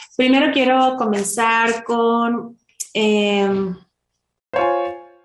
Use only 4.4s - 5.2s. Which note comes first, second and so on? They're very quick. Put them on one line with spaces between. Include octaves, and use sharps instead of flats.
C5 C#5 F4 G#5